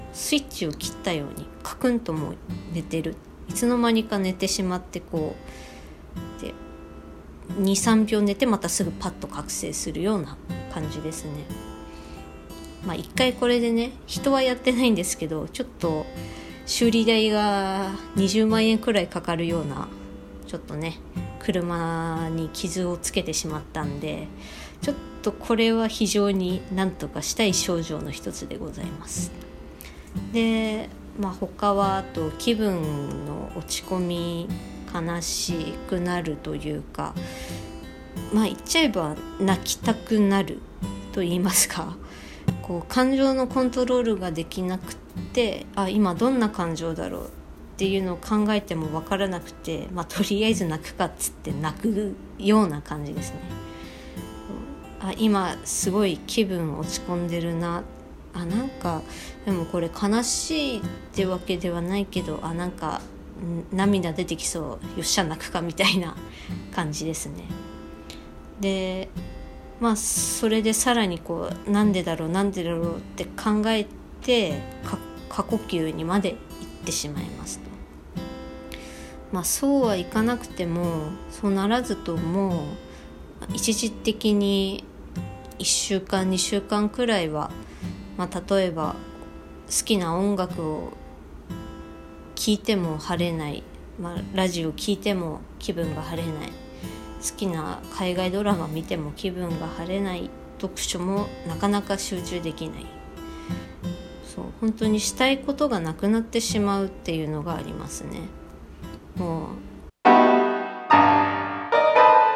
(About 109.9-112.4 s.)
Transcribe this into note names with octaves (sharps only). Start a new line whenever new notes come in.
G3 A3 B3 D#4 F#4 G4
A1 G2 A5 A#5 D#6
A#4 D5 D#5
A4 B4 C5 D#5 A5 D#6